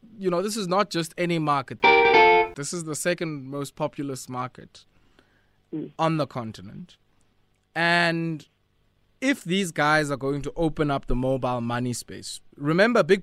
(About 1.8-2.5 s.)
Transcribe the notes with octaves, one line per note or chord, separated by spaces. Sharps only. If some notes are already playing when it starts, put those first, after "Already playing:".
G4 A#4
G4
F4 A4